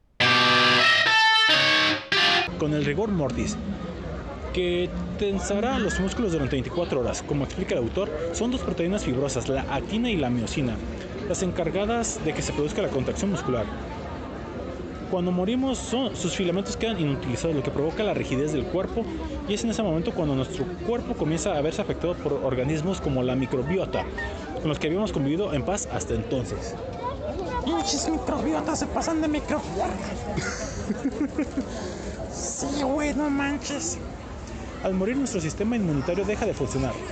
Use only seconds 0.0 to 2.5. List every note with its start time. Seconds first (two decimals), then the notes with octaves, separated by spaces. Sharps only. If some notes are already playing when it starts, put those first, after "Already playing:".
0.21 B2 G4
0.80 D#5 E5
1.07 A4
1.50 D#4 C#5
2.12 F4 G4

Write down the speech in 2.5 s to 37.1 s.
con el rigor mortis, que tensará los músculos durante 24 horas. Como explica el autor, son dos proteínas fibrosas, la actina y la miocina, las encargadas de que se produzca la contracción muscular. Cuando morimos, son- sus filamentos quedan inutilizados, lo que provoca la rigidez del cuerpo, y es en ese momento cuando nuestro cuerpo comienza a verse afectado por organismos como la microbiota, con los que habíamos convivido en paz hasta entonces. Pinches microbiotas se pasan de micro. Sí, güey, no manches. Al morir nuestro sistema inmunitario deja de funcionar.